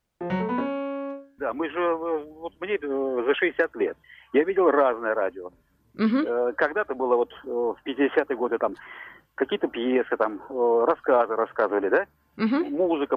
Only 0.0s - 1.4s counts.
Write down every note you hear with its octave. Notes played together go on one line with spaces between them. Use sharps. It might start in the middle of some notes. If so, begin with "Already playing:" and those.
F3
F#3
A3
B3
C#4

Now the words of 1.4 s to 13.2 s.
да. Мы же, вот мне за 60 лет. Я видел разное радио. Угу. Когда-то было вот в 50-е годы там какие-то пьесы, там, рассказы рассказывали, да? Угу. Музыка